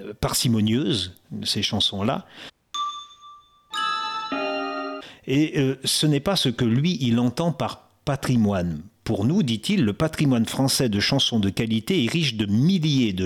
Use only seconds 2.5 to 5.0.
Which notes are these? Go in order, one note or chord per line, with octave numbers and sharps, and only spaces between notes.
D6
A5 D#6 E6 G#6 F#7
C#4 G4 D#5 F5 F6